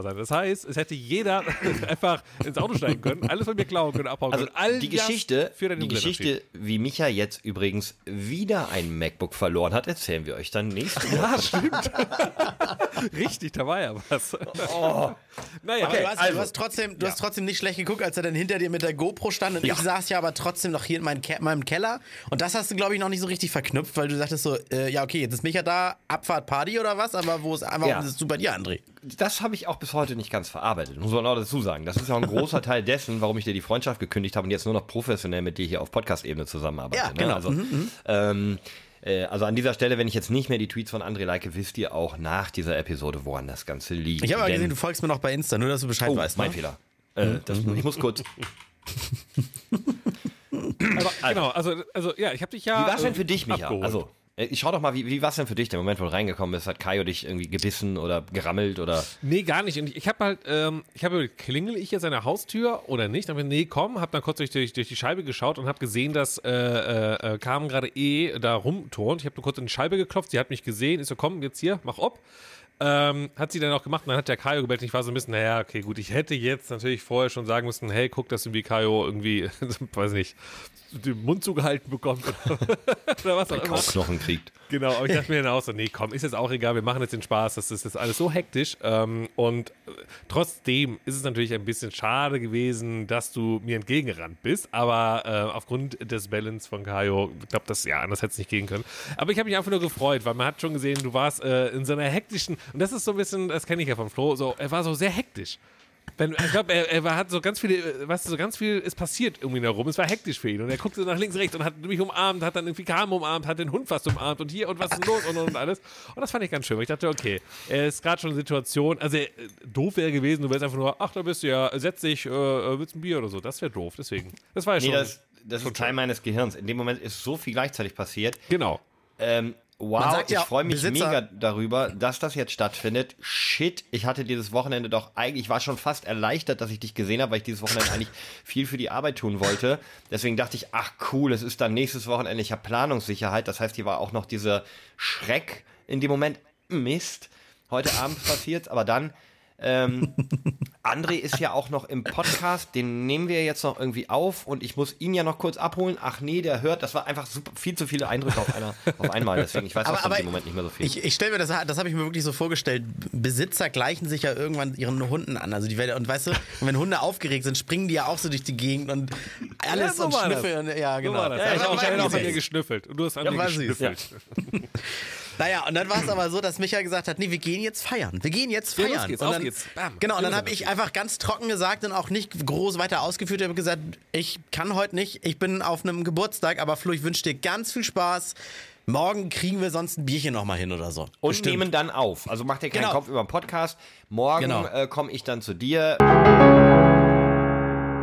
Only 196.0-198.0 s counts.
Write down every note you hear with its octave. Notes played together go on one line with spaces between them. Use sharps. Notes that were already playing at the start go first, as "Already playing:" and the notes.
Already playing: C#2 G#4
E3 G4
C#2 G#4
C#3 C#5
C#2
E3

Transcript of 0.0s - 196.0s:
sein. Das heißt, es hätte jeder einfach ins Auto steigen können, alles von mir klauen können, abhauen Also können. All die Geschichte, die Geschichte, wie Micha jetzt übrigens wieder ein MacBook verloren hat, erzählen wir euch dann nächste Woche. Ja, stimmt. Richtig, da war ja was. Oh. naja, Aber du, hast, also- du, hast trotzdem, du hast trotzdem nicht schlecht geguckt, als er dann hinter dir mit der GoPro stand und Ja. ich saß ja aber trotzdem noch hier in meinem, Ke meinem Keller und das hast du, glaube ich, noch nicht so richtig verknüpft, weil du sagtest so, äh, ja okay, jetzt ist Micha da, Abfahrt Party oder was, aber wo ist einfach, Ja. bist du bei dir, André? Das habe ich auch bis heute nicht ganz verarbeitet, muss man auch dazu sagen. Das ist ja auch ein großer Teil dessen, warum ich dir die Freundschaft gekündigt habe und jetzt nur noch professionell mit dir hier auf Podcast-Ebene zusammenarbeite. Ja, genau. Ne? Also, ähm, äh, also an dieser Stelle, wenn ich jetzt nicht mehr die Tweets von André like, wisst ihr auch nach dieser Episode, woran das Ganze liegt. Ich habe aber gesehen, du folgst mir noch bei Insta, nur dass du Bescheid Oh, weißt. mein ne? Fehler. Äh, das, ich muss kurz. aber, genau, also, also ja, ich habe dich ja. Wie war es denn äh, für dich, Micha? abgeholt. Also, äh, ich schau doch mal, wie, wie war es denn für dich, der Moment, wo du reingekommen bist? Hat Kaio dich irgendwie gebissen oder gerammelt oder. Nee, gar nicht. Und ich, ich habe halt, ähm, ich habe klingel ich jetzt an der Haustür oder nicht? Ich, nee, komm, hab dann kurz durch, durch, durch die Scheibe geschaut und habe gesehen, dass äh, äh, äh, Carmen gerade eh da rumturnt. Ich habe nur kurz in die Scheibe geklopft, sie hat mich gesehen. Ich so, komm, jetzt hier, mach ob. Ähm, hat sie dann auch gemacht und dann hat der Kajo gebellt und ich war so ein bisschen, naja, okay, gut, ich hätte jetzt natürlich vorher schon sagen müssen, hey, guck, dass irgendwie Kajo irgendwie, weiß nicht, den Mund zugehalten bekommt oder, oder was auch immer. Knochen kriegt. Genau, aber ich dachte mir dann auch so, nee, komm, ist jetzt auch egal, wir machen jetzt den Spaß, das ist jetzt alles so hektisch. Ähm, und äh, trotzdem ist es natürlich ein bisschen schade gewesen, dass du mir entgegengerannt bist, aber äh, aufgrund des Balance von Kajo, ich glaube, das, ja, anders hätte es nicht gehen können. Aber ich habe mich einfach nur gefreut, weil man hat schon gesehen, du warst äh, in so einer hektischen, und das ist so ein bisschen, das kenne ich ja von Flo, so, er war so sehr hektisch. Wenn, ich glaube, er, er war- hat so ganz viele, weißt du, so ganz viel ist passiert irgendwie herum. Es war hektisch für ihn. Und er guckte nach links, rechts und hat mich umarmt, hat dann irgendwie Carmen umarmt, hat den Hund fast umarmt und hier und was ist los und, und, alles. Und das fand ich ganz schön, weil ich dachte, okay, er ist gerade schon in Situation, also äh, doof wäre gewesen, du wärst einfach nur, ach, da bist du ja, setz dich, äh, äh, willst ein Bier oder so. Das wäre doof, deswegen. Das war ja Nee, schon. das, das ist Teil meines Gehirns. In dem Moment ist so viel gleichzeitig passiert. genau. Ähm, wow, ich ja, freue mich Besitzer- mega darüber, dass das jetzt stattfindet. Shit, ich hatte dieses Wochenende doch eigentlich, ich war schon fast erleichtert, dass ich dich gesehen habe, weil ich dieses Wochenende eigentlich viel für die Arbeit tun wollte. Deswegen dachte ich, ach cool, es ist dann nächstes Wochenende, ich habe Planungssicherheit. Das heißt, hier war auch noch dieser Schreck in dem Moment, Mist, heute Abend passiert, aber dann ähm, André ist ja auch noch im Podcast, den nehmen wir jetzt noch irgendwie auf und ich muss ihn ja noch kurz abholen. Ach nee, der hört, das war einfach super, viel zu viele Eindrücke auf, einer, auf einmal, deswegen ich weiß Aber, aber im Moment nicht mehr so viel. ich, ich stelle mir das, das habe ich mir wirklich so vorgestellt. Besitzer gleichen sich ja irgendwann ihren Hunden an. Also die werden, und weißt du, wenn Hunde aufgeregt sind, springen die ja auch so durch die Gegend und alles Ja, so und war das. schnüffeln. Ja, So genau. war das. Ja, Ja, ich aber habe auch an dir geschnüffelt. Und du hast an Ja, mir geschnüffelt. Naja, und dann war es aber so, dass Micha gesagt hat, nee, wir gehen jetzt feiern. Wir gehen jetzt Ja, feiern. los geht's, und auf dann, geht's. Bam. Genau, und dann habe ich einfach ganz trocken gesagt und auch nicht groß weiter ausgeführt. Ich habe gesagt, ich kann heute nicht, ich bin auf einem Geburtstag, aber Flo, ich wünsche dir ganz viel Spaß. Morgen kriegen wir sonst ein Bierchen nochmal hin oder so. und Bestimmt. nehmen dann auf. Also mach dir keinen Genau. Kopf über den Podcast. Morgen Genau. äh, komme ich dann zu dir.